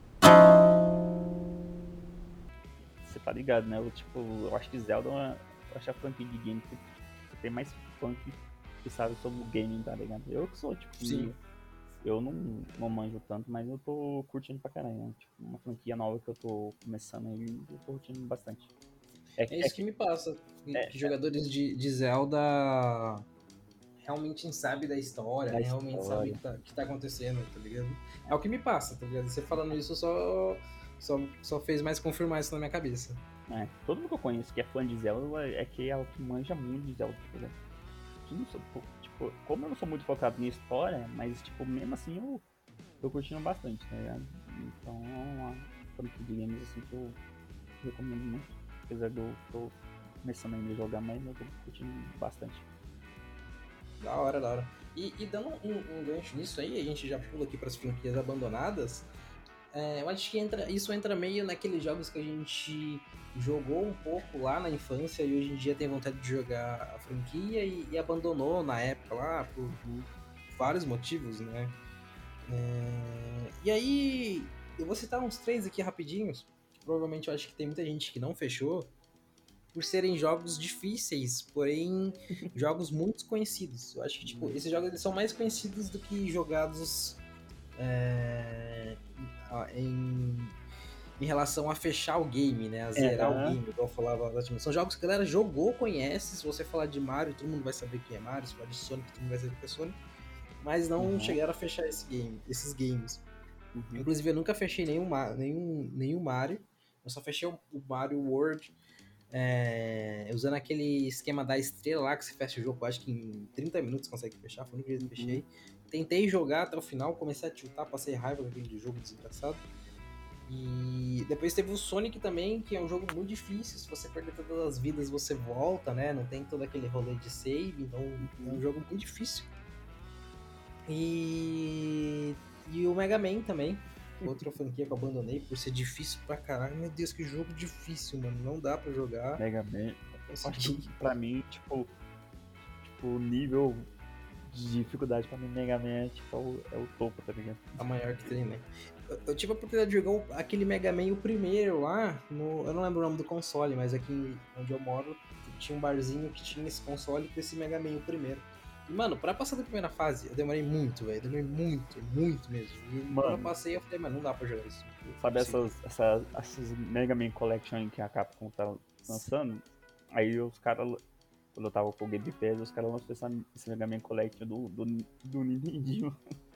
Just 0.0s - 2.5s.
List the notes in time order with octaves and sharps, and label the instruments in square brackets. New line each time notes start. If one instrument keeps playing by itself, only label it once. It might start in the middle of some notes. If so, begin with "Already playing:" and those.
[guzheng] F3 D#4 E4 F#4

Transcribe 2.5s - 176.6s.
você tá ligado, né? Eu, tipo, eu acho que Zelda é uma, eu acho a franquia de game que, que tem mais funk que sabe sobre o gaming, tá ligado? Eu que sou, tipo, Sim. eu não, não manjo tanto, mas eu tô curtindo pra caralho, né? Tipo, uma franquia nova que eu tô começando aí, eu tô curtindo bastante. É, é isso é que, que, me passa. É, que jogadores de, de Zelda realmente sabe da história, da realmente história. sabe o que tá, que tá acontecendo, tá ligado? É o que me passa, tá ligado? Você falando isso só, só, só fez mais confirmar isso na minha cabeça. É, todo mundo que eu conheço que é fã de Zelda é que é o que manja muito de Zelda, tá ligado? tipo, como eu não sou muito focado em história, mas, tipo, mesmo assim eu tô curtindo bastante, tá ligado? Então é uma franquia de games, assim, que eu recomendo muito. Apesar de eu tô começando ainda a jogar, mas eu tô curtindo bastante. Da hora, da hora. E, e dando um, um, gancho nisso aí, a gente já pula aqui para as franquias abandonadas. É, eu acho que entra, isso entra meio naqueles jogos que a gente jogou um pouco lá na infância e hoje em dia tem vontade de jogar a franquia e, e abandonou na época lá por, por vários motivos, né? É, e aí, eu vou citar uns três aqui rapidinhos. Provavelmente eu acho que tem muita gente que não fechou por serem jogos difíceis, porém jogos muito conhecidos. Eu acho que tipo, esses jogos eles são mais conhecidos do que jogados é, em, em relação a fechar o game, né? A zerar é, o game, igual eu falava lá São jogos que a galera jogou, conhece. Se você falar de Mario, todo mundo vai saber quem é Mario. Se falar de Sonic, todo mundo vai saber quem é Sonic. Mas não uhum. chegaram a fechar esse game, esses games. Uhum. Inclusive, eu nunca fechei nenhum, nenhum, nenhum Mario. Eu só fechei o Mario World é, usando aquele esquema da estrela lá que você fecha o jogo, acho que em 30 minutos consegue fechar, foi no que eu fechei. Uhum. Tentei jogar até o final, comecei a tiltar, passei raiva com aquele jogo desgraçado. E depois teve o Sonic também, que é um jogo muito difícil. Se você perder todas as vidas, você volta, né? Não tem todo aquele rolê de save, então é um jogo muito difícil. E, e o Mega Man também, outra franquia que eu abandonei por ser difícil pra caralho. Meu Deus, que jogo difícil, mano. Não dá pra jogar. Mega Man. Acho que pra mim, tipo, tipo, nível de dificuldade pra mim, Mega Man é, tipo, é o, é o topo, tá ligado? A maior que tem, né? Eu, eu, tive a oportunidade de jogar aquele Mega Man, o primeiro lá, no, eu não lembro o nome do console, mas aqui onde eu moro tinha um barzinho que tinha esse console com esse Mega Man, o primeiro. E, mano, pra passar da primeira fase, eu demorei muito, velho. Demorei muito, muito mesmo. E mano, quando eu passei, eu falei, mano, não dá pra jogar isso. Sabe essas, essas, essas Mega Man Collection que a Capcom tá lançando? Aí os caras, quando eu tava com o Game Pass, os caras lançaram esse Mega Man Collection do, do, do Nintendo.